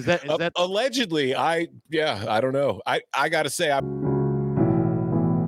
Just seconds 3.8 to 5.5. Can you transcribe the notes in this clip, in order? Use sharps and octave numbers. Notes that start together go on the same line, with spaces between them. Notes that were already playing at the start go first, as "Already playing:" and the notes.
Already playing: C#2 C#3 F#3 C#4
C#2 C#3 F#3 C#4
B1 A2 E3 B3 E4
B1 A2 E3 B3 E4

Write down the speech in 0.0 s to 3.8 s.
that is Uh, that allegedly, I yeah, I don't know. I I got to say, I